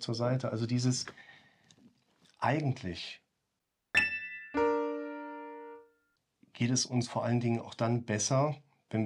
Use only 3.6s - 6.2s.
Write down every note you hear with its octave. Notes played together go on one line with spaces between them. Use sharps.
A6 B6 E7
D4 A#4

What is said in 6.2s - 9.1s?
geht es uns vor allen Dingen auch dann besser, wenn